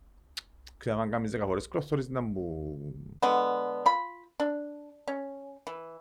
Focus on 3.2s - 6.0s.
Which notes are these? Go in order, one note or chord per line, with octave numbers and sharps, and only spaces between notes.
D3 G#3 B3
F4 B5
D4
C#4
E3